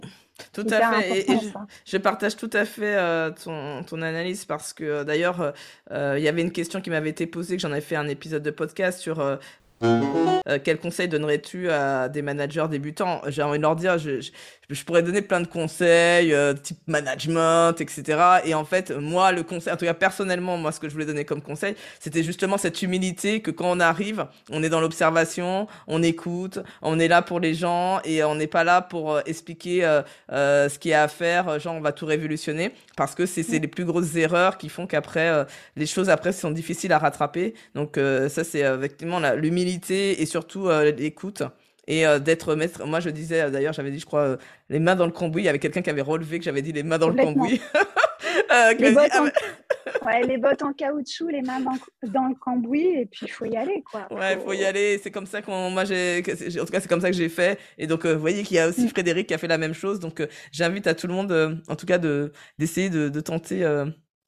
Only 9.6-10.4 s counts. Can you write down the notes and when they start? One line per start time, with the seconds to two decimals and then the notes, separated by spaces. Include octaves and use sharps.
9.82 A#2
10.00 C#3
10.13 E3
10.26 F#4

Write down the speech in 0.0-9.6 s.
Tout à fait. Et, je, partage tout à fait euh, ton, ton, analyse parce que euh, d'ailleurs, euh, il y avait une question qui m'avait été posée, que j'en avais fait un épisode de podcast sur